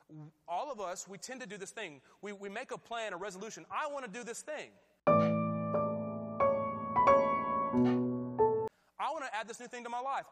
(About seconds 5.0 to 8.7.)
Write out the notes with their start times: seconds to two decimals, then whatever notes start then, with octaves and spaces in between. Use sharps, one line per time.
5.07 A2 E3 D5 D6
5.74 D5 D6
6.40 C#5 C#6
6.96 B5
7.07 C#5 C#6
7.73 B2
8.39 A4 A5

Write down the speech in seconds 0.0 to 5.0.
All of us, we tend to do this thing. We, we make a plan, a resolution. I want to do this thing.